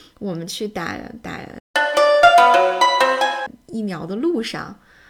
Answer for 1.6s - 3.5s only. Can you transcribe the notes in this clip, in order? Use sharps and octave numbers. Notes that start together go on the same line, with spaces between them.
D4
D5
F5
B3
F#3
B5
C4
G#5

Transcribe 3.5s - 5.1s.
疫苗的路上，